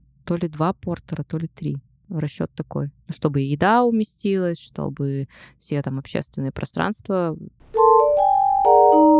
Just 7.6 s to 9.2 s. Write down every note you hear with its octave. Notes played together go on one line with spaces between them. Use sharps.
A4 A#4 A5 C6
D5
G5 G#5
G#4 A#4 D5 F#5 A#5
D#4 D5 A#5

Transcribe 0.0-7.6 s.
то ли два портера, то ли три расчет такой, чтобы еда уместилась, чтобы все там общественные пространства